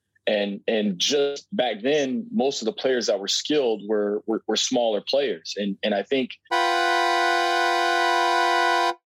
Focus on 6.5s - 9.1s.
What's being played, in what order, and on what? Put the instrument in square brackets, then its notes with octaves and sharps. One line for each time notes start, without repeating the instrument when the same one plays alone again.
[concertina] F4 B4 F#5 G5 B5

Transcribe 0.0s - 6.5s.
and and just back then, most of the players that were skilled were were, were smaller players, and and I think